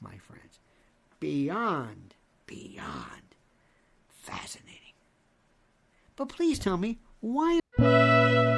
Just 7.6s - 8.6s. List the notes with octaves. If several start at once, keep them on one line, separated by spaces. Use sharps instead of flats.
A#2 C#4 B4 E5